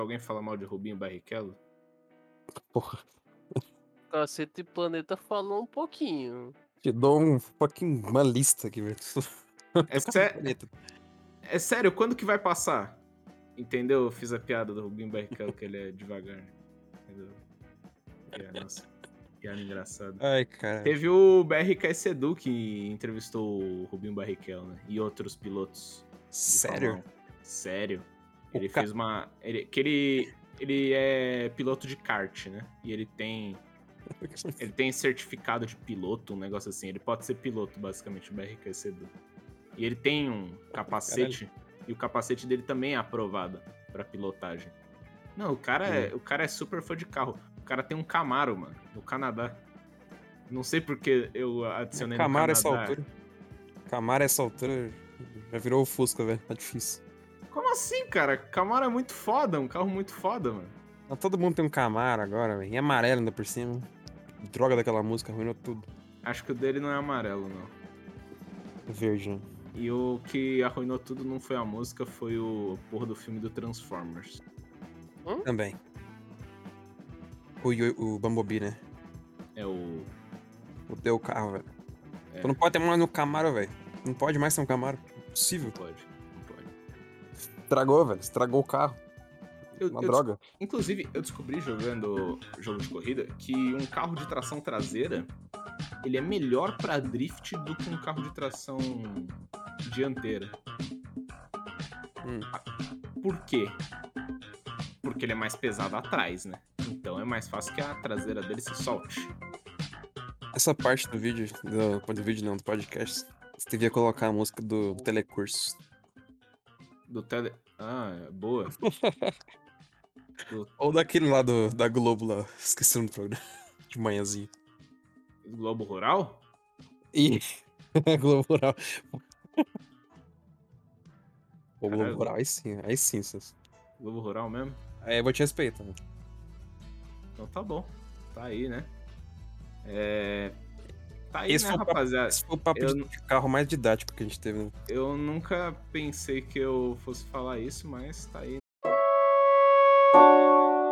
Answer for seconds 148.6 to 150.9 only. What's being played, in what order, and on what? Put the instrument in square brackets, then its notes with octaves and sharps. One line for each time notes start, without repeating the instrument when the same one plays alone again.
[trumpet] C#5 [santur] E5
[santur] D4 F#4 D6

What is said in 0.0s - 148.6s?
alguém fala mal de Rubinho Barrichello? Porra, Cacete Planeta falou um pouquinho. te dou um fucking uma lista aqui, velho. É, sé- é sério, quando que vai passar? Entendeu? Eu fiz a piada do Rubinho Barrichello que ele é devagar. Entendeu? É, nossa, piada engraçada. Ai, cara. Teve o BRK Sedu que entrevistou o Rubinho Barrichello, né? E outros pilotos. Sério? 1. Sério. O Ele ca- fez uma. Ele, que ele, ele é piloto de kart, né? E ele tem. Ele tem certificado de piloto, um negócio assim. Ele pode ser piloto, basicamente, o BRK Sedu. E ele tem um capacete. E o capacete dele também é aprovado pra pilotagem. Não, o cara, é, o cara é super fã de carro. O cara tem um Camaro, mano, no Canadá. Não sei porque eu adicionei Camaro no essa Canadá. altura. Camaro essa altura já virou o Fusca, velho. Tá difícil. Como assim, cara? Camaro é muito foda, um carro muito foda, mano. Mas todo mundo tem um Camaro agora, velho. E amarelo ainda por cima. Droga daquela música, arruinou tudo. Acho que o dele não é amarelo, não. Verde, né? E o que arruinou tudo não foi a música, foi o porra do filme do Transformers. Também. O, Yo- o Bumblebee, né? É o. O carro, velho. É. Tu não pode ter mais no Camaro, velho. Não pode mais ter um Camaro. Impossível. Não pode. Estragou, velho. Estragou o carro. Eu- Uma eu droga. Inclusive, eu descobri jogando jogo de corrida que um carro de tração traseira ele é melhor pra drift do que um carro de tração dianteira. Hum. Por quê? Porque ele é mais pesado atrás, né? Então é mais fácil que a traseira dele se solte. Essa parte do vídeo, do, do vídeo não, do podcast, você devia colocar a música do telecurso. Do tele. Ah, boa. Do Ou daquele lá do, da Globo lá. Esqueci o nome do programa. De manhãzinho. Globo Rural? Ih, Globo Rural. O Globo Caralho. Rural, aí sim, aí sim, Sus. Globo Rural mesmo? Aí eu vou te respeitar. né? Então tá bom. Tá aí, né? É. Tá aí, Esse né, rapaziada? Esse foi o papo Eu de carro mais didático que a gente teve, né? Eu nunca pensei que eu fosse falar isso, mas tá aí,